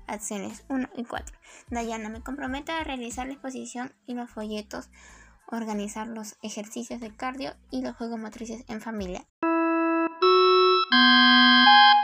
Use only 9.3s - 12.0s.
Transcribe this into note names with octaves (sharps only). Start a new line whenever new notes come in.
E4
F#4 E6
B3 C6 G6 G#6
G#5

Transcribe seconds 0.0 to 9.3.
Acciones 1 y 4. Dayana, me comprometo a realizar la exposición y los folletos, organizar los ejercicios de cardio y los juegos motrices en familia.